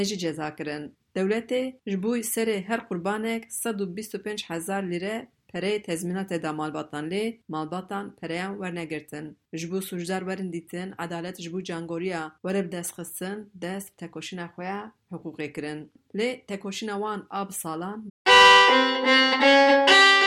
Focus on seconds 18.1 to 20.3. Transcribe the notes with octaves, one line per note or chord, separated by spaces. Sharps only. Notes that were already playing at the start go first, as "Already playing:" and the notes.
G4 B4
C4
C4
C#4
G4